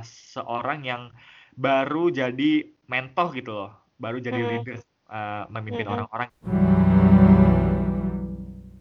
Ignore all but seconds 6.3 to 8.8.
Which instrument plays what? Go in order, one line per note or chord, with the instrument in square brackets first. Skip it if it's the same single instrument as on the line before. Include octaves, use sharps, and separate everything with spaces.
[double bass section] B1 F#2 E3 F#3 G3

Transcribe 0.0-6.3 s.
seorang yang baru jadi mentor gitu loh, baru jadi Hmm. leader, eh, memimpin Hmm. orang-orang